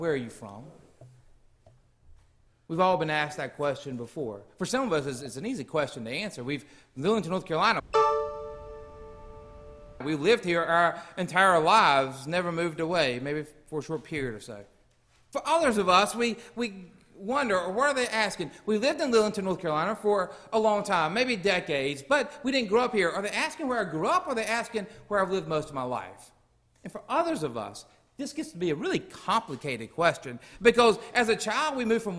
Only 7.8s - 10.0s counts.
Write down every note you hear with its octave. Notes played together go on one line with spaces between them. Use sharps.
A4 D5 E7